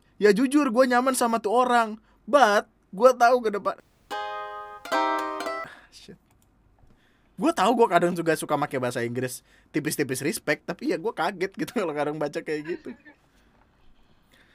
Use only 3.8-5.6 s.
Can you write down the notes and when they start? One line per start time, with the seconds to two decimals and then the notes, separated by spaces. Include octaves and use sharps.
4.11 G#4 C5 D#5
4.85 F5
4.92 D#4 G4 C5 E5
5.19 D#5
5.40 F5
5.46 E5